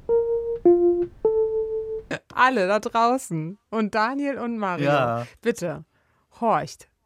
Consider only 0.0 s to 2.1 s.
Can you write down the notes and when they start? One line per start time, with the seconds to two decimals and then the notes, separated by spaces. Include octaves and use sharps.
0.09 A#4
0.66 F4
1.25 A4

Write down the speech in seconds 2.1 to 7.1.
alle da draußen und Daniel und Mario, Ja. bitte, horcht.